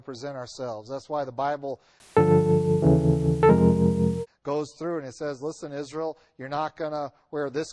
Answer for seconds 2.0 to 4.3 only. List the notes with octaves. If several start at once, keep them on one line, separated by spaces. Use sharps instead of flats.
G2 D3 F3 A4
D#2 C#3 E3
A4
F2 C3 F3 G#3 A#4